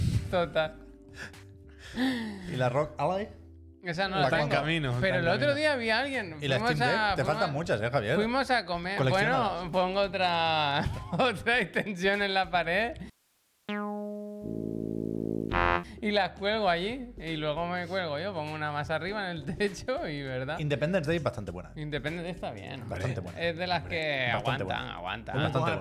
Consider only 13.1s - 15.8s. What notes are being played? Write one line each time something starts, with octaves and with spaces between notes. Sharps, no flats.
G#3
A1
G1 F2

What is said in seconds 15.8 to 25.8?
y las cuelgo allí. Y luego me cuelgo yo, pongo una más arriba en el techo y verdad. Independence Day es bastante buena. Independiente está bien. hombre. Bastante buena. Es de las que bastante aguantan, buena. aguantan. Es bastante bueno.